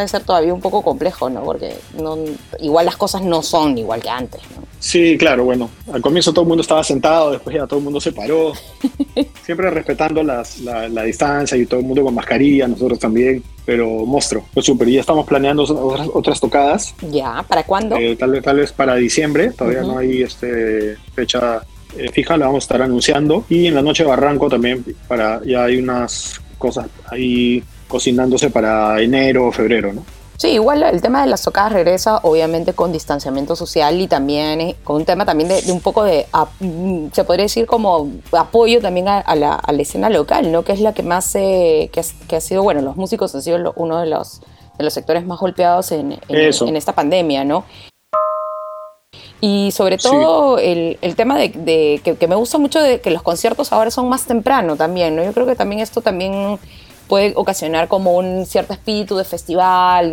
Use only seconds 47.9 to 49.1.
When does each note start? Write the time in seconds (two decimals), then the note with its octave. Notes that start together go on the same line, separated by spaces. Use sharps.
48.13 D#5 C6 D#6 E6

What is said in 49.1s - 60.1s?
Y sobre todo el, el tema de, de- que, que me gusta mucho de que los conciertos ahora son más temprano también, ¿no? Yo creo que también esto también puede ocasionar como un cierto espíritu de festival